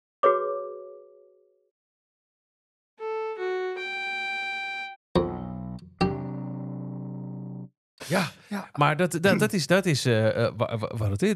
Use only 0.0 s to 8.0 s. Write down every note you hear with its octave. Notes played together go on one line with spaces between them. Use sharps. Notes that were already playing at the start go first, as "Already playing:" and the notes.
F#4 G#4 B4 C#5 D6
A4
F#4
G5
B1 F2
C3 F#3 D4 G4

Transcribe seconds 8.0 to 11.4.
Ja, Ja. maar dat, dat, dat is, dat is eh, eh, wa- wa- wat het is.